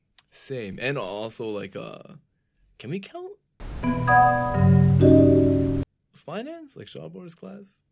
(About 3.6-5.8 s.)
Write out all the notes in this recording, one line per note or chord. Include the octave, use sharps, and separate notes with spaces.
B2 E3 B3
D5 F#5 B5 D#6 G#6
G2 C#3 F#3
C#4 D#4 F#4 G4 D5 D#5